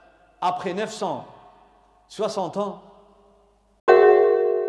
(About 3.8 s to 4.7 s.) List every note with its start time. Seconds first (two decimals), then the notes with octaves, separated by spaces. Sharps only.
3.88 F#4 G#4 A#4 C#5 E5 F#5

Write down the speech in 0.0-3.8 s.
après 960 ans